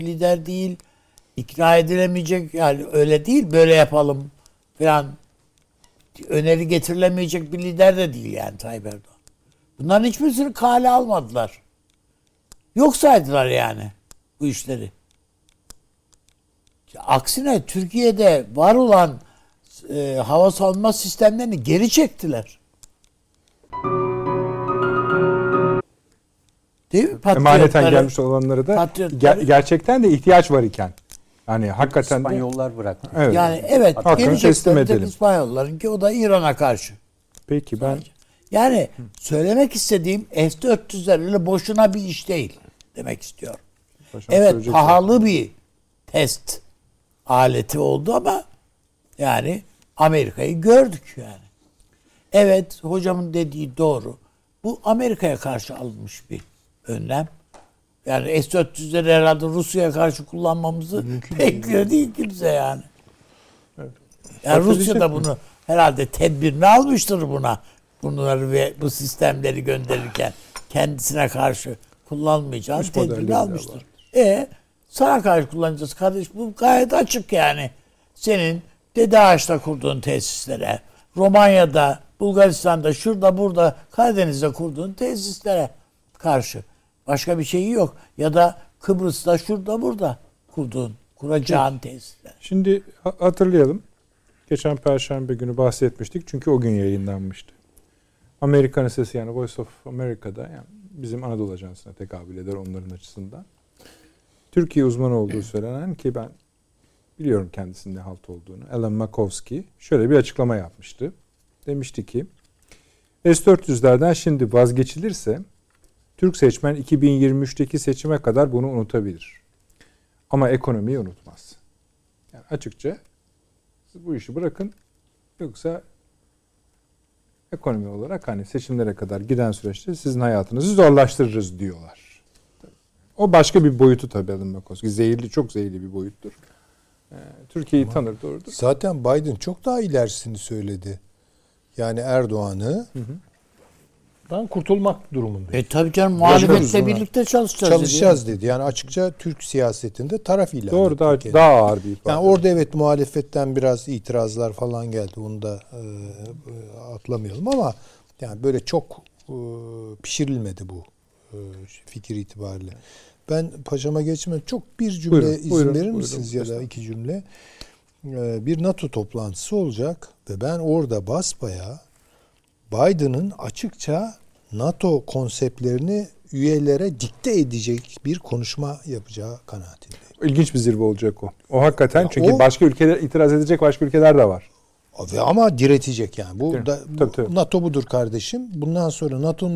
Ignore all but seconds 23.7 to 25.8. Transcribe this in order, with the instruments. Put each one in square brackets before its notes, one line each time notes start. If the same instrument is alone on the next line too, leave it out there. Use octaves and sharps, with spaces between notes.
[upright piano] B5
B2 F#3 D6
B2 F#3 B5
B2 F#3 D#6
F6
D#6
B2 F#3 F6
B2 F#3 D#6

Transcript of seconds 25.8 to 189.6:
Değil mi? Emaneten gelmiş olanları da ger- gerçekten de ihtiyaç var iken. Yani hakikaten İspanyollar bıraktı. Evet. Yani evet Hakkını teslim edelim. İspanyolların ki o da İran'a karşı. Peki ben yani söylemek istediğim S-400'ler öyle boşuna bir iş değil demek istiyorum. Paşam evet pahalı bir test aleti oldu ama yani Amerika'yı gördük yani. Evet hocamın dediği doğru. Bu Amerika'ya karşı alınmış bir önlem. Yani S-400'leri herhalde Rusya'ya karşı kullanmamızı Mümkün bekliyor değil kimse yani. Evet. Yani Rusya da bunu herhalde tedbirini almıştır buna. Bunları ve bu sistemleri gönderirken kendisine karşı kullanmayacağız tedbirini almıştır. E sana karşı kullanacağız kardeş. Bu gayet açık yani. Senin Dede Ağaç'ta kurduğun tesislere, Romanya'da, Bulgaristan'da, şurada burada, Karadeniz'de kurduğun tesislere karşı. Başka bir şeyi yok. Ya da Kıbrıs'ta, şurada burada kurduğun, kuracağın tesisler. Şimdi hatırlayalım. Geçen Perşembe günü bahsetmiştik. Çünkü o gün yayınlanmıştı. Amerikan sesi yani Voice of America'da yani bizim Anadolu Ajansı'na tekabül eder onların açısından. Türkiye uzmanı olduğu söylenen ki ben biliyorum kendisinin ne halt olduğunu. Alan Makovsky şöyle bir açıklama yapmıştı. Demişti ki S-400'lerden şimdi vazgeçilirse Türk seçmen 2023'teki seçime kadar bunu unutabilir. Ama ekonomiyi unutmaz. Yani açıkça siz bu işi bırakın yoksa ekonomi olarak hani seçimlere kadar giden süreçte sizin hayatınızı zorlaştırırız diyorlar. O başka bir boyutu tabii Alan McCoskey. Zehirli, çok zehirli bir boyuttur. Ee, Türkiye'yi tanır doğrudur. Zaten Biden çok daha ilerisini söyledi. Yani Erdoğan'ı dan kurtulmak durumunda. E tabii canım muhalefetle birlikte çalışacağız. Çalışacağız dedi. dedi. Yani açıkça Türk siyasetinde taraf ilan Doğru daha, daha ağır bir ifade. Yani orada evet muhalefetten biraz itirazlar falan geldi. Onu da e, atlamayalım ama yani böyle çok e, pişirilmedi bu e, fikir itibariyle. Ben paşama geçmeden çok bir cümle buyurun, izin buyurun, verir misiniz buyurun, ya da iki cümle? E, bir NATO toplantısı olacak ve ben orada basbaya Biden'ın açıkça NATO konseptlerini üyelere dikte edecek bir konuşma yapacağı kanaatindeyim. İlginç bir zirve olacak o. O hakikaten ya çünkü o, başka ülkeler itiraz edecek başka ülkeler de var. Ve ama diretecek yani. Bu, da, bu tabii, tabii. NATO budur kardeşim. Bundan sonra NATO'nun